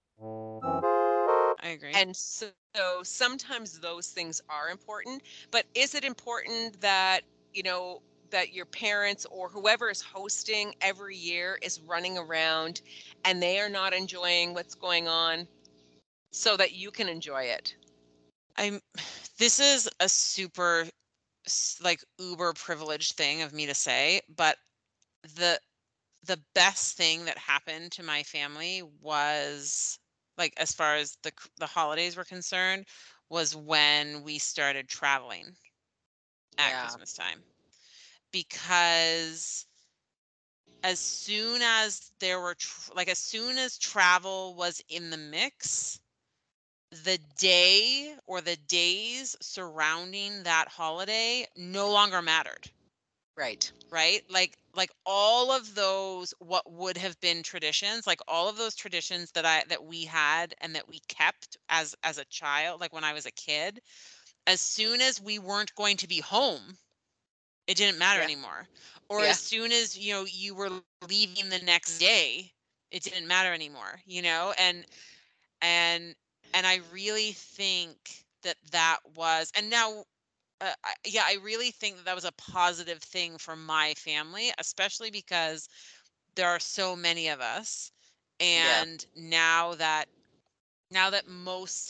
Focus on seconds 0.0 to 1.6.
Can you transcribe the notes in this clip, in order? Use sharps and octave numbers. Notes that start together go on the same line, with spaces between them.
A2
F#2 E3 C4 E6
F4 G#4 C5
F#4 A4 A#4 C5 D#5